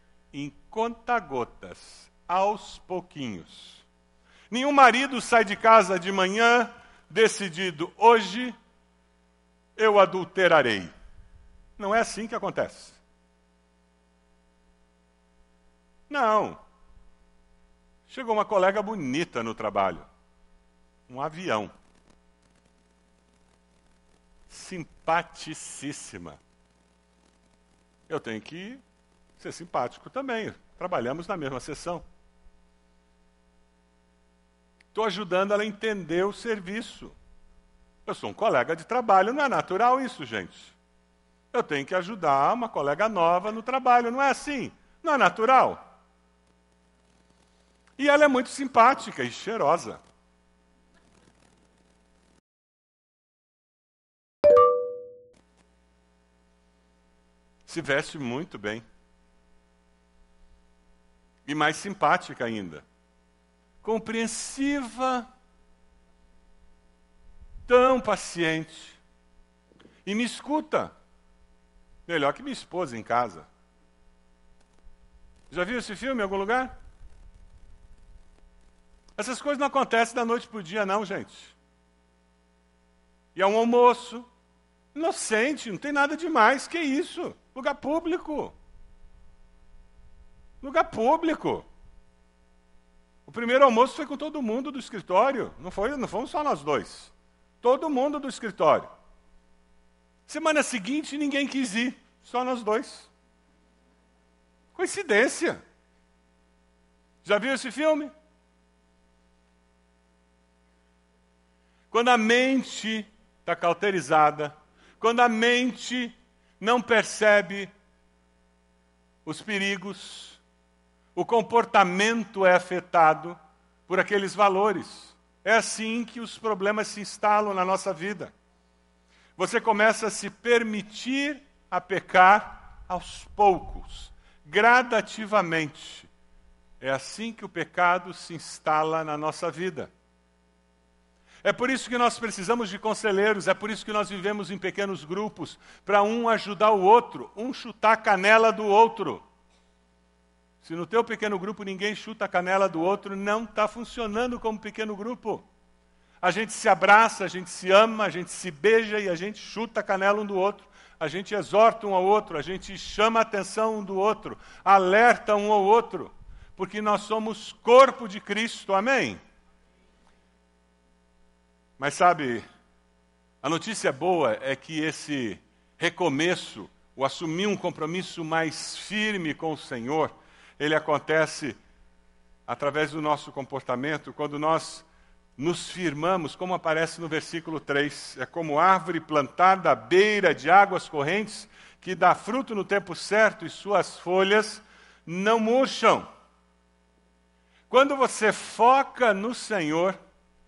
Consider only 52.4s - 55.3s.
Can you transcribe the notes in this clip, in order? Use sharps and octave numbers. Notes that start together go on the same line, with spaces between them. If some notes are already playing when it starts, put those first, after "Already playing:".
D5
B4
D6